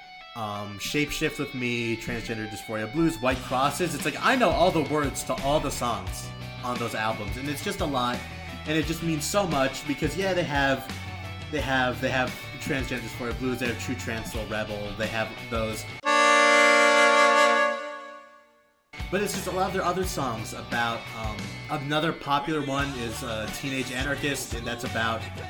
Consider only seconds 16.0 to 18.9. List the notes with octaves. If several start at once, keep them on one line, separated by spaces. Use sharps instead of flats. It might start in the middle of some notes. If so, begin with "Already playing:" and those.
A#3 D4 C#5